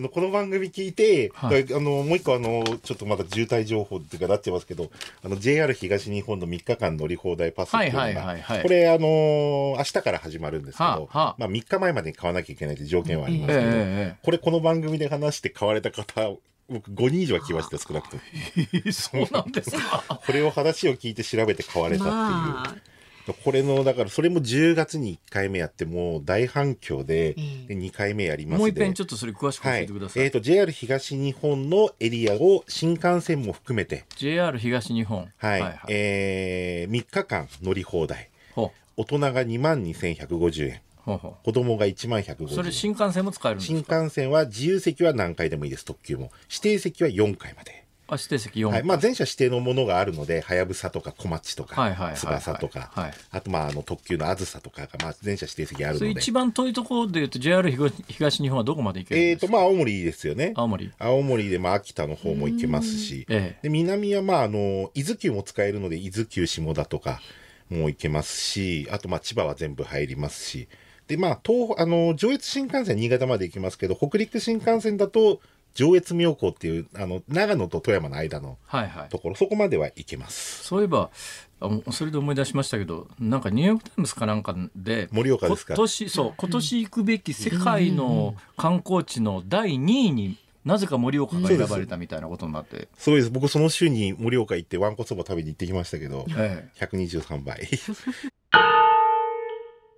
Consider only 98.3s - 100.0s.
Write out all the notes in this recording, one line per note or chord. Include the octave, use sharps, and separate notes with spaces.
A4 A#4 A5 D#6 F#6